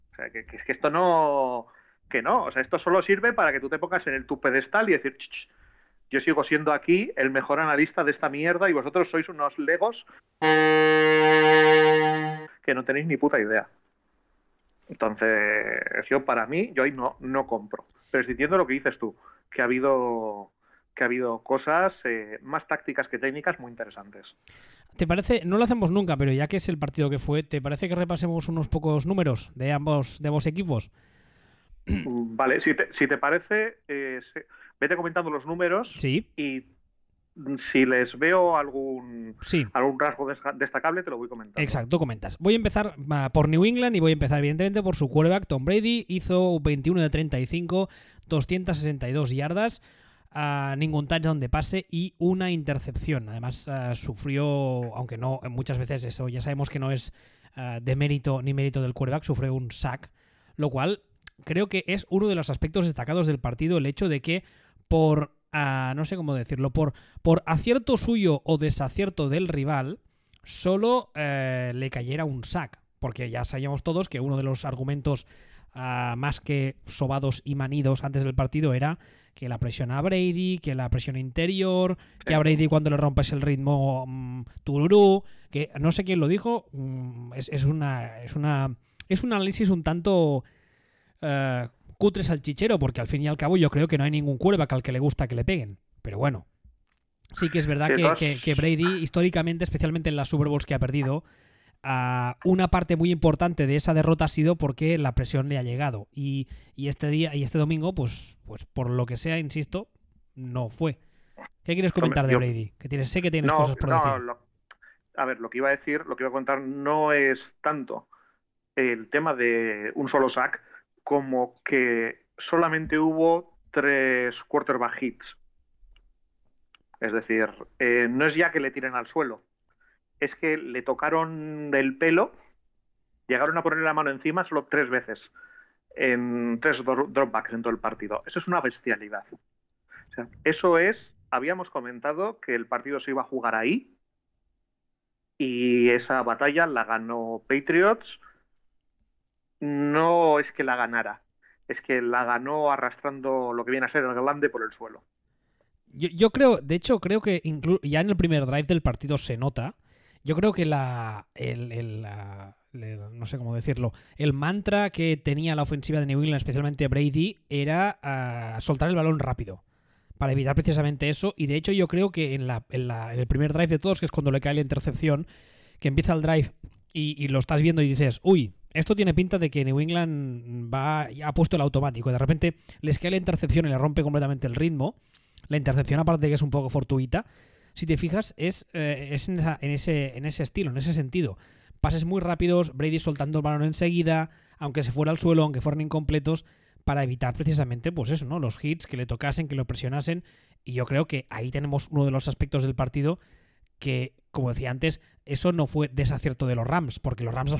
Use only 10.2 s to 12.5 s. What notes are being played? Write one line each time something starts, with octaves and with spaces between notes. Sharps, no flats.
D#3